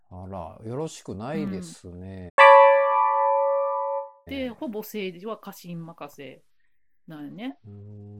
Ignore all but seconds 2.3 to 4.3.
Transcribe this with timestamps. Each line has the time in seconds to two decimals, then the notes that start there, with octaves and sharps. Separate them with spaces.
2.38 C#5 A5 B5 D6